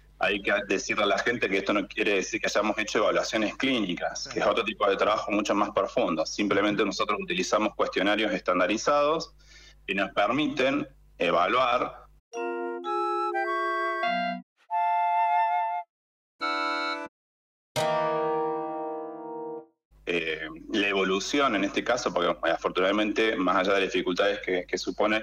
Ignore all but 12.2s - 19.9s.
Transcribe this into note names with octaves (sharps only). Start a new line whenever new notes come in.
C4 F4 A#4 F5
F4 G#4 G#5 E6
E5 G5 G6
C#6
F#3 B3 F5
F5 A5
D4 E4 B4 F#5 E6 F6
D#3 E3 A#3